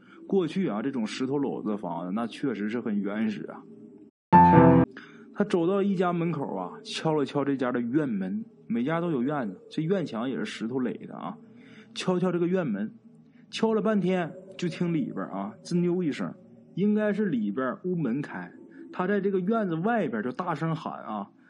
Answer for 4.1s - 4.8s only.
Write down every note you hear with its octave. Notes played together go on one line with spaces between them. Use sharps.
F2 A5
C3 E3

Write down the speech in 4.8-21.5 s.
他走到一家门口啊，敲了敲这家的院门，每家都有院子，这院墙也是石头垒的啊。敲敲这个院门，敲了半天，就听里边啊吱扭一声，应该是里边屋门开。他在这个院子外边就大声喊啊